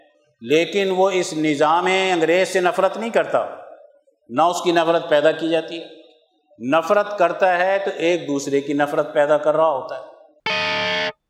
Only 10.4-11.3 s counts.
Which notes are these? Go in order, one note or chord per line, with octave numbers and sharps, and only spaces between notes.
A4 D#5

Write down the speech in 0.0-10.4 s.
لیکن وہ اس نظام انگریز سے نفرت نہیں کرتا، نہ اس کی نفرت پیدا کی جاتی ہے۔ نفرت کرتا ہے تو ایک دوسرے کی نفرت پیدا کر رہا ہوتا ہے۔